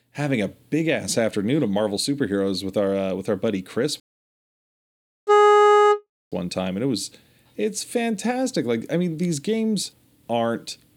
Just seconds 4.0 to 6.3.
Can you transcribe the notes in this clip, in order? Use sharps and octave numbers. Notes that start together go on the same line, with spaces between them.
G#4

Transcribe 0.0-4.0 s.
having a big ass afternoon of Marvel superheroes with our uh, with our buddy Chris